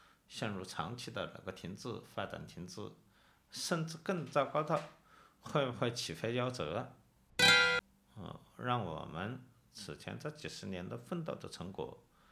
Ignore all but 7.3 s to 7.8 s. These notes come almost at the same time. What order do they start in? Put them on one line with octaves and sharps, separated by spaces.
B4 G5 G#5 F5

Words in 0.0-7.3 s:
陷入长期的那个停滞、发展停滞？甚至更糟糕的，会不会起飞夭折？